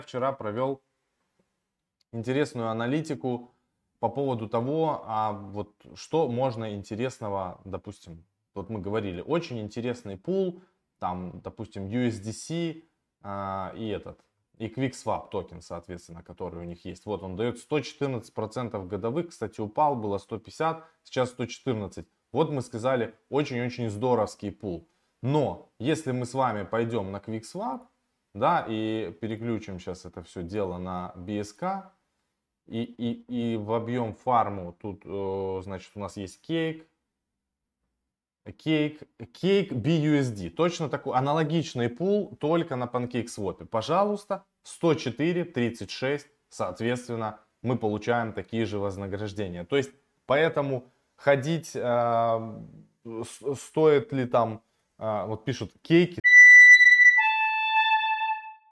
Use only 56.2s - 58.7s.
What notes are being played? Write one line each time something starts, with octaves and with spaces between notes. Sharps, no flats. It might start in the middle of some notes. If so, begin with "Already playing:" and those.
B6
A5